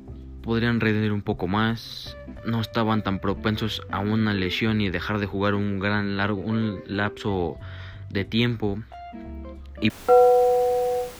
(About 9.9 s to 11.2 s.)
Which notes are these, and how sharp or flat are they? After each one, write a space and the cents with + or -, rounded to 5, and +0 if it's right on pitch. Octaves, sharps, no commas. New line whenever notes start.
B4 +0 F#5 +0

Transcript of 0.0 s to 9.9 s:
podrían rendir un poco más, no estaban tan propensos a una lesión y dejar de jugar un gran largo un lapso de tiempo y